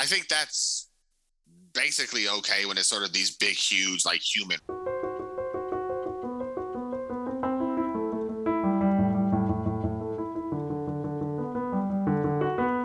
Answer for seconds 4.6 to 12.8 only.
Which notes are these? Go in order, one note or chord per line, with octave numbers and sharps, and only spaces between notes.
F#4
C5
F#4
F#4
C5
F#4
F#4
C5
F#4
B3
C5
F#4
B3
C5
B3
C4
C4
E4
E4
A3
A3
A3
E4
G3
G3
A2
G3
A2
A2
A2
A2
A3
E4
E4
D3
D3
D3
D3
D3
B3
B3
G3
G3
D3
D3
F#4
B3